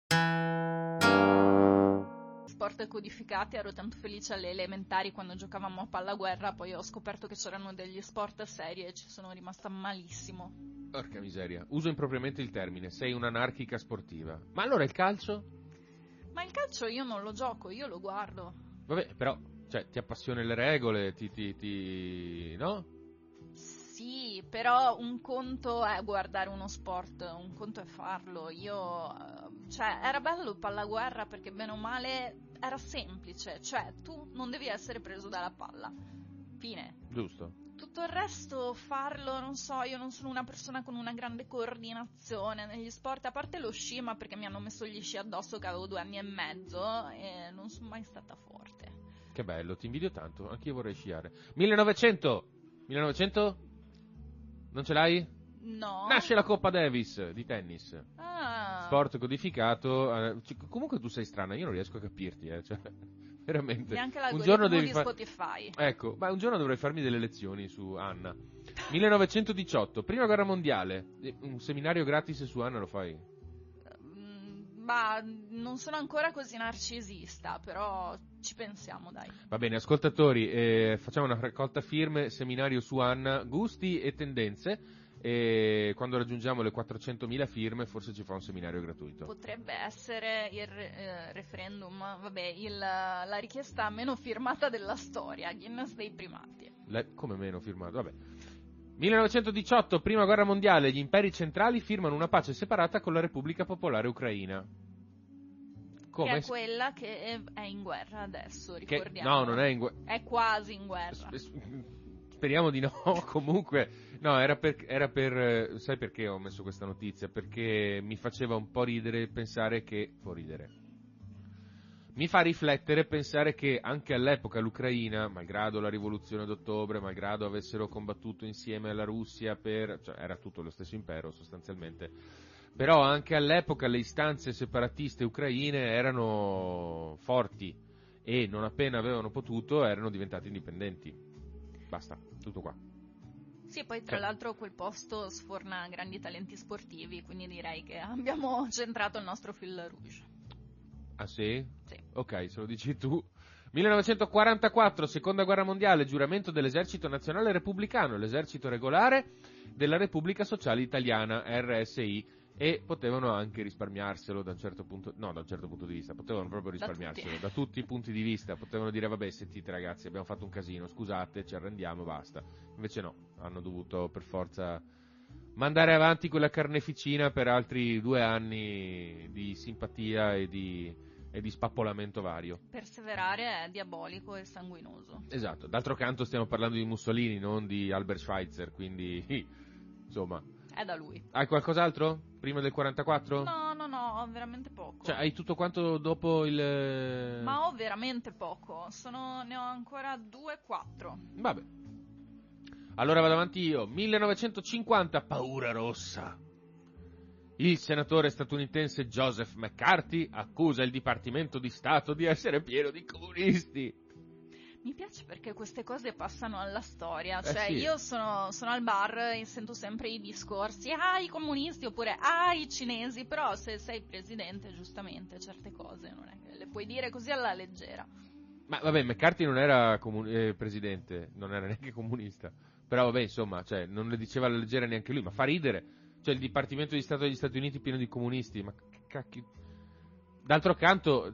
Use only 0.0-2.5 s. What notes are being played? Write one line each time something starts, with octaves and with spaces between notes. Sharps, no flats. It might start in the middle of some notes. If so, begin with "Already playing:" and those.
E3
G2 A#3 C#4 A#4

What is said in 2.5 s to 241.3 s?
sport codificati, ero tanto felice alle elementari quando giocavamo a pallaguerra, poi ho scoperto che c'erano degli sport seri e ci sono rimasta malissimo. Porca miseria. Uso impropriamente il termine. Sei un'anarchica sportiva. Ma allora il calcio? Ma il calcio io non lo gioco, io lo guardo. Vabbè, però, cioè, ti appassioni le regole, ti, ti, ti... no? Sì, però un conto è guardare uno sport, un conto è farlo. Io, eh, cioè, era bello pallaguerra perché bene o male era semplice, cioè tu non devi essere preso dalla palla. Fine. Giusto. Tutto il resto farlo, non so, io non sono una persona con una grande coordinazione negli sport, a parte lo sci, ma perché mi hanno messo gli sci addosso che avevo due anni e mezzo e non sono mai stata forte. Che bello, ti invidio tanto, anch'io vorrei sciare. 1900! 1900? Non ce l'hai? No. Nasce la Coppa Davis di tennis. Ah. Sport codificato. eh, comunque tu sei strana, io non riesco a capirti, eh, cioè, veramente. Neanche un giorno devi di fa- Spotify. Ecco, ma un giorno dovrei farmi delle lezioni su Anna. 1918, prima guerra mondiale. Eh, Un seminario gratis su Anna lo fai? Mm, Ma non sono ancora così narcisista, però ci pensiamo, dai. Va bene, ascoltatori, eh, facciamo una raccolta firme, seminario su Anna, gusti e tendenze. E quando raggiungiamo le 400.000 firme, forse ci fa un seminario gratuito. Potrebbe essere il eh, referendum, vabbè, il- la richiesta meno firmata della storia, Guinness dei primati. Le- come meno firmato? Vabbè. 1918, prima guerra mondiale, gli imperi centrali firmano una pace separata con la Repubblica Popolare Ucraina. Come? Che è quella che è- in guerra adesso, Che- ricordiamo. no, non è in guerra. È quasi in guerra. Speriamo di no, comunque, no, era per, era per, sai perché ho messo questa notizia? Perché mi faceva un po' ridere pensare che, può ridere, mi fa riflettere pensare che anche all'epoca l'Ucraina, malgrado la rivoluzione d'ottobre, malgrado avessero combattuto insieme alla Russia per, cioè era tutto lo stesso impero sostanzialmente, però anche all'epoca le istanze separatiste ucraine erano forti e non appena avevano potuto erano diventati indipendenti. Basta, tutto qua. Sì, poi tra Cioè- l'altro quel posto sforna grandi talenti sportivi, quindi direi che abbiamo centrato il nostro fil rouge. Ah sì? Sì. Ok, se lo dici tu. 1944, seconda guerra mondiale, giuramento dell'esercito nazionale repubblicano, l'esercito regolare della Repubblica Sociale Italiana, RSI, e potevano anche risparmiarselo da un certo punto, no, da un certo punto di vista, potevano proprio Da risparmiarselo, tutti. da tutti i punti di vista, potevano dire vabbè sentite ragazzi abbiamo fatto un casino, scusate, ci arrendiamo, basta. Invece no, hanno dovuto per forza mandare avanti quella carneficina per altri due anni di simpatia e di, e di spappolamento vario. Perseverare è diabolico e sanguinoso. Esatto, d'altro canto stiamo parlando di Mussolini, non di Albert Schweitzer, quindi insomma. È da lui. Hai qualcos'altro? Prima del 44? No, no, no, ho veramente poco. Cioè, hai tutto quanto dopo il... Ma ho veramente poco. Sono, ne ho ancora due, quattro. Vabbè. Allora vado avanti io. 1950, paura rossa. Il senatore statunitense Joseph McCarthy accusa il Dipartimento di Stato di essere pieno di comunisti. Mi piace perché queste cose passano alla storia. Eh Cioè, sì. io sono, sono al bar e sento sempre i discorsi. Ah, i comunisti oppure ah, i cinesi. Però se sei presidente, giustamente, certe cose non è che le puoi dire così alla leggera. Ma vabbè, McCarthy non era comu- eh, presidente, non era neanche comunista. Però vabbè, insomma, cioè, non le diceva alla leggera neanche lui, ma fa ridere. Cioè, il Dipartimento di Stato degli Stati Uniti pieno di comunisti, ma che cacchio... D'altro canto,